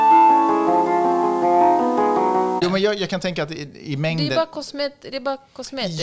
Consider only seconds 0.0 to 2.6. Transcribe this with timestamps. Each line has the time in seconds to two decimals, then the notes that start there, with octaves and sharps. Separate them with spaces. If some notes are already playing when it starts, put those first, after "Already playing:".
Already playing: A3 D4 A5 B5
0.11 E4
0.29 C#4
0.49 G#3
0.67 F3
0.86 F4
1.04 C4
1.23 G#3
1.42 F3
1.60 D#4
1.79 B3
1.97 G#3
2.16 F#3
2.34 F#3